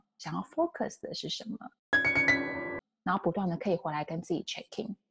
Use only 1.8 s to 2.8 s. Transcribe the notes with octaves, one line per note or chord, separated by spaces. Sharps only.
G#6
C#7
C#7
B6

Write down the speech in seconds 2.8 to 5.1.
然后不断的可以回来跟自己 checking。